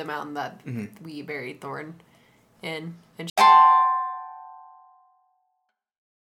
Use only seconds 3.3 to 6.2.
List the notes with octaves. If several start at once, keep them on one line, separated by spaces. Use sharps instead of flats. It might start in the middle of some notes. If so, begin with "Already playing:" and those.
F#5 G5 A5 C6